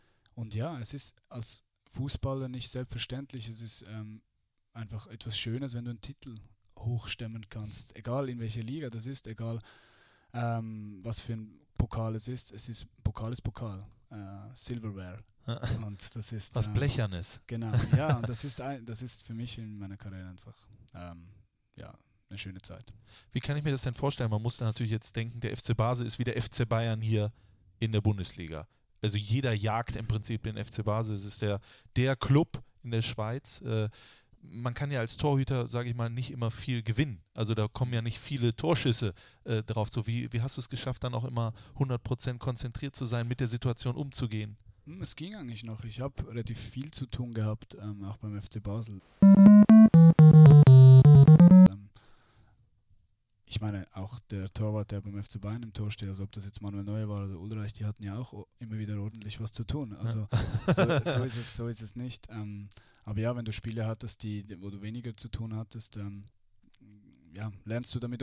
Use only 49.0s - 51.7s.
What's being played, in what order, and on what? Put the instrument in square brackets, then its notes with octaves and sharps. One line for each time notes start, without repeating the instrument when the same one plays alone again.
[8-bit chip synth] G3
G3
G#3
A3
E3
D#3
D#3
C#3
D3
C3
D3
C#3
D#3
F3
F#3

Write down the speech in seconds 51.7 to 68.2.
Ähm, ich meine, auch der Torwart, der beim FC Bayern im Tor steht, also ob das jetzt Manuel Neuer war oder Ulreich, die hatten ja auch immer wieder ordentlich was zu tun. Also so, so, ist, es, so ist es nicht. Ähm, aber ja, wenn du Spiele hattest, die, die- wo du weniger zu tun hattest, ähm, ja, lernst du damit